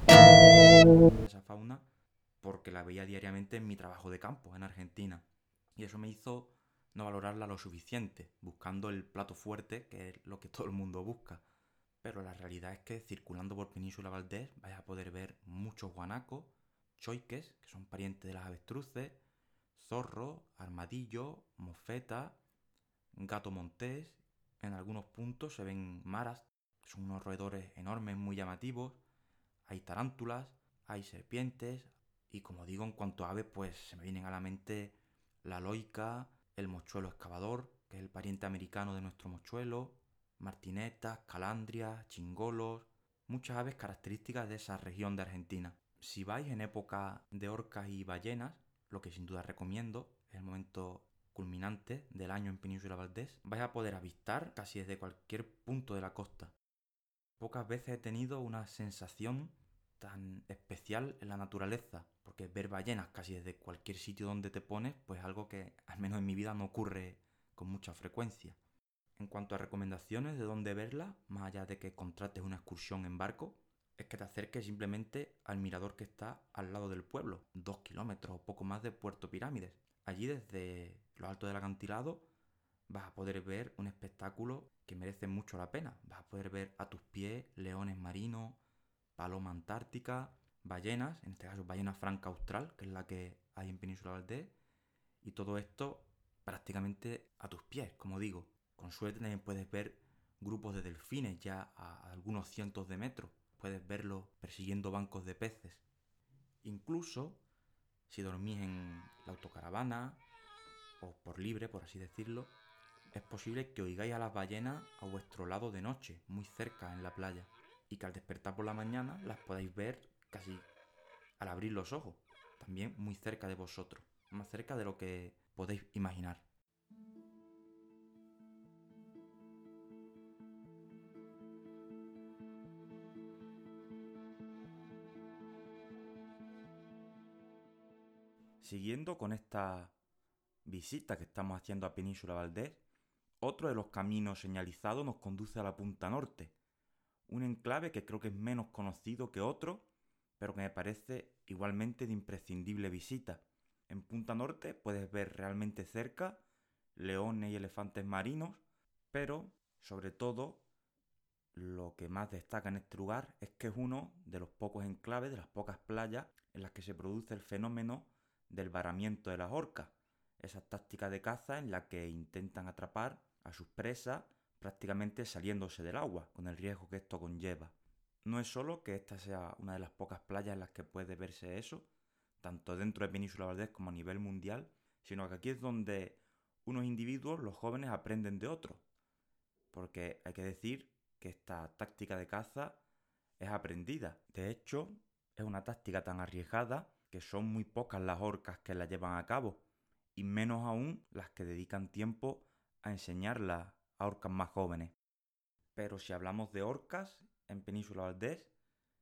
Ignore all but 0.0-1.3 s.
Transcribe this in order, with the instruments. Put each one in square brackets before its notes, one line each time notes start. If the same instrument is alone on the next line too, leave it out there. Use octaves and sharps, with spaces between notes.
[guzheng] A2 D#3 A#3 [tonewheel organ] E3 [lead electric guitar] E5